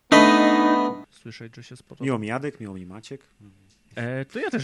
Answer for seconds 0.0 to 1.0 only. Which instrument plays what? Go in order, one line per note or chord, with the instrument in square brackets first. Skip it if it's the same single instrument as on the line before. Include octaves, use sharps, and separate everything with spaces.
[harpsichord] A3 B4 D#5 [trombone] B3 [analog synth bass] D4 [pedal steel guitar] D#4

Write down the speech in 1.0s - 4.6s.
słyszeć, że się spodoba. Miło mi Jadek, miło mi Maciek. E, to ja też